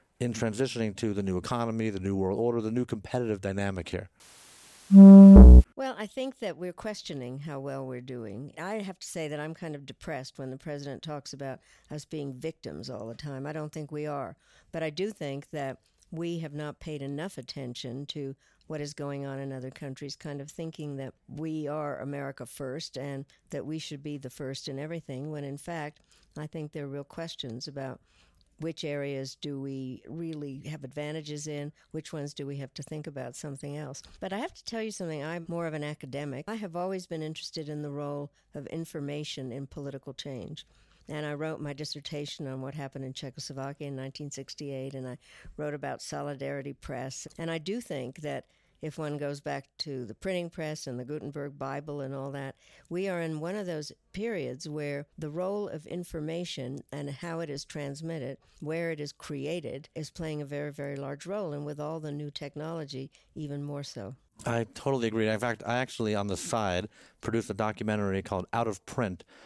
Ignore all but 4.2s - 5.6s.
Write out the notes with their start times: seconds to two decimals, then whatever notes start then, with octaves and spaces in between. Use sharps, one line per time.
4.92 G3
5.36 B1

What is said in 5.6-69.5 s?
Well, I think that we're questioning how well we're doing. I have to say that I'm kind of depressed when the president talks about us being victims all the time. I don't think we are. But I do think that we have not paid enough attention to what is going on in other countries, kind of thinking that we are America first and that we should be the first in everything, when in fact, I think there are real questions about which areas do we really have advantages in? Which ones do we have to think about something else? But I have to tell you something. I'm more of an academic. I have always been interested in the role of information in political change. And I wrote my dissertation on what happened in Czechoslovakia in 1968, and I wrote about Solidarity Press. And I do think that if one goes back to the printing press and the Gutenberg Bible and all that, we are in one of those periods where the role of information and how it is transmitted, where it is created, is playing a very, very large role. And with all the new technology, even more so. I totally agree. In fact, I actually, on the side, produced a documentary called Out of Print